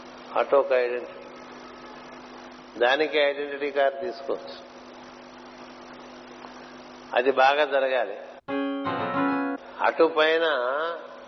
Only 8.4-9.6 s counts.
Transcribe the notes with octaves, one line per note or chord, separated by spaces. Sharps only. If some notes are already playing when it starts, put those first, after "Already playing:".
C#4 G#4 G5
B2 F3 C4 F#5
F#3 B3 A4 A#5
C#4 F4 B4
C#4 G#5